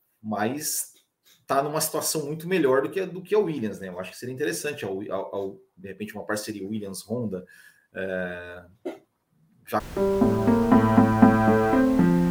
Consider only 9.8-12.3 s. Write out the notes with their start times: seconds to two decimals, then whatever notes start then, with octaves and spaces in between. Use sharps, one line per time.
9.97 G3
10.21 A2
10.47 A#3
10.72 A2
10.97 A2
11.22 A2
11.48 A3
11.73 C4
11.99 F3